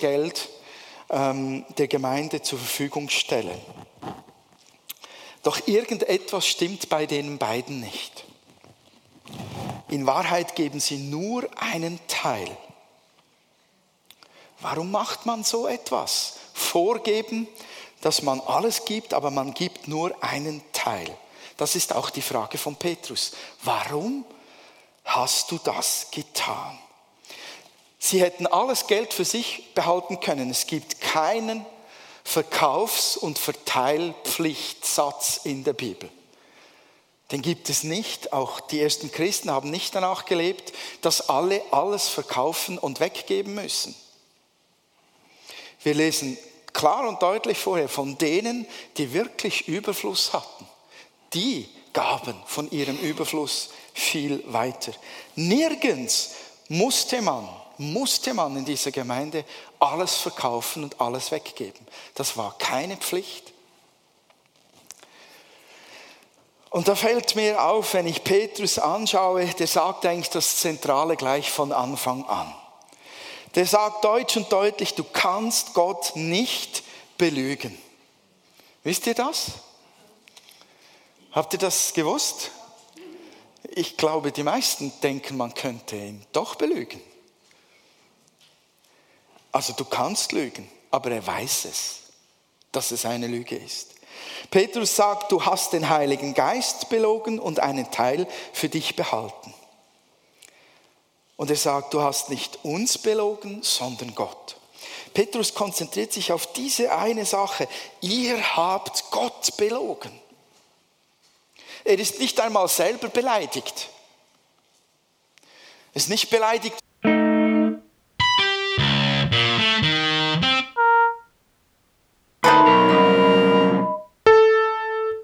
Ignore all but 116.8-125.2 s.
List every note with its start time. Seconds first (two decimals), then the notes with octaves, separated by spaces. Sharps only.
117.05 A3 D#4
118.20 B5
118.39 G4
118.78 C#2
119.32 A#2
119.58 A3
119.83 D#3
120.42 C4
120.78 A#4
122.44 D2 D#3 D#4 A4 B4 C5 E5 A5
122.66 B1 A#4
122.89 C2 F#2 D#5 B5
124.26 A4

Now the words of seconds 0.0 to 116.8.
Geld ähm, der Gemeinde zur Verfügung stellen. Doch irgendetwas stimmt bei den beiden nicht. In Wahrheit geben sie nur einen Teil. Warum macht man so etwas? Vorgeben, dass man alles gibt, aber man gibt nur einen Teil. Das ist auch die Frage von Petrus. Warum hast du das getan? Sie hätten alles Geld für sich behalten können. Es gibt keinen Verkaufs- und Verteilpflichtsatz in der Bibel. Den gibt es nicht. Auch die ersten Christen haben nicht danach gelebt, dass alle alles verkaufen und weggeben müssen. Wir lesen klar und deutlich vorher von denen, die wirklich Überfluss hatten. Die gaben von ihrem Überfluss viel weiter. Nirgends musste man, musste man in dieser Gemeinde alles verkaufen und alles weggeben. Das war keine Pflicht. Und da fällt mir auf, wenn ich Petrus anschaue, der sagt eigentlich das Zentrale gleich von Anfang an. Der sagt deutsch und deutlich, du kannst Gott nicht belügen. Wisst ihr das? Habt ihr das gewusst? Ich glaube, die meisten denken, man könnte ihn doch belügen. Also du kannst lügen, aber er weiß es, dass es eine Lüge ist. Petrus sagt, du hast den Heiligen Geist belogen und einen Teil für dich behalten. Und er sagt, du hast nicht uns belogen, sondern Gott. Petrus konzentriert sich auf diese eine Sache. Ihr habt Gott belogen. Er ist nicht einmal selber beleidigt. Er ist nicht beleidigt